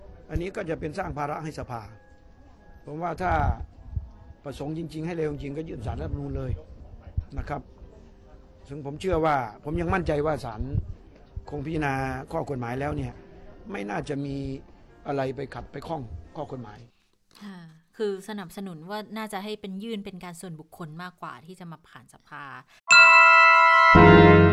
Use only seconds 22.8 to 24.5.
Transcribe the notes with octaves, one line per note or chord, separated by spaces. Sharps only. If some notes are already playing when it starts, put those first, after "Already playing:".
E5 B5 C6 F6 E7
F#2 E3 G#3 D#4 F4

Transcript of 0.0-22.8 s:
อันนี้ก็จะเป็นสร้างภาระให้สภาผมว่าถ้าประสงค์จริง ๆ ให้เร็วจริงก็ยื่นสารรัฐธรรมนูญเลยนะครับซึ่งผมเชื่อว่าผมยังมั่นใจว่าศาลคงพิจารณาข้อกฎหมายแล้วเนี่ยไม่น่าจะมีอะไรไปขัดไปข้องข้อกฎหมายค่ะคือสนับสนุนว่าน่าจะให้เป็นยื่นเป็นการส่วนบุคคลมากกว่าที่จะมาผ่านสภา